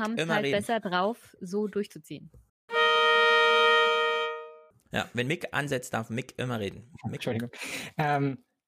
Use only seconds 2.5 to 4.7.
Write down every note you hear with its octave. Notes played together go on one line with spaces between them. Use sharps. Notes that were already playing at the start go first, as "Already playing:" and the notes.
A#4 D#5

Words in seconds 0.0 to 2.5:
haben immer halt reden. besser drauf, so durchzuziehen.